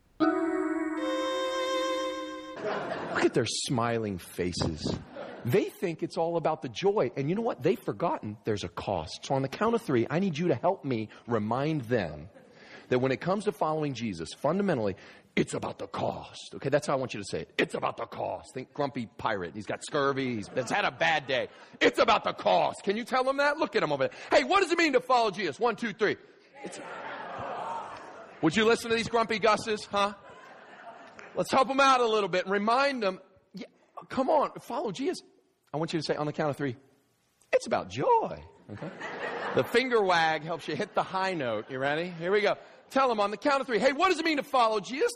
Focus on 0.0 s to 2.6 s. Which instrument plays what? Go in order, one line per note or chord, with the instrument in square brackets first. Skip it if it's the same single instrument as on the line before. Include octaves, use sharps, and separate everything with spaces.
[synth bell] D#4 E4 F#4
[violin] C5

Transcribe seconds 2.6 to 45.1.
Look at their smiling faces. They think it's all about the joy. And you know what? They've forgotten there's a cost. So on the count of three, I need you to help me remind them that when it comes to following Jesus, fundamentally, it's about the cost. Okay, that's how I want you to say it. It's about the cost. Think grumpy pirate. He's got scurvy. He's, had a bad day. It's about the cost. Can you tell him that? Look at him over there. Hey, what does it mean to follow Jesus? One, two, three. It's, would you listen to these grumpy gusses, huh? Let's help them out a little bit and remind them, yeah, come on, follow Jesus. I want you to say on the count of three, it's about joy. Okay? The finger wag helps you hit the high note. You ready? Here we go. Tell them on the count of three. Hey, what does it mean to follow Jesus?